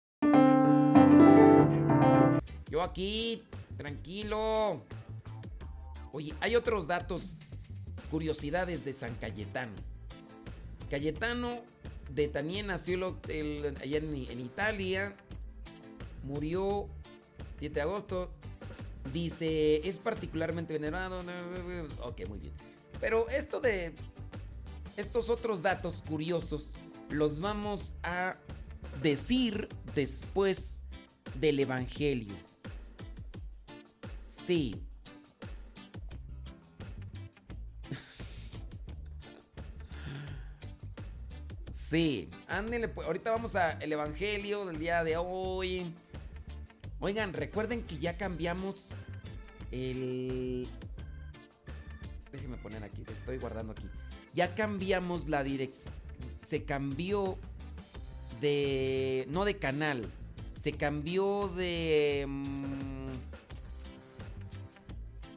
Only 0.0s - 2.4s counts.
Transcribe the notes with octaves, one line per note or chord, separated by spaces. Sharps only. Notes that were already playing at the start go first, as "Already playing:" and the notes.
D4
D3 C4
D3
G2 C4
D4
E4
E3 G4
A4
G4
D2
C3 D4
C4
D4
E3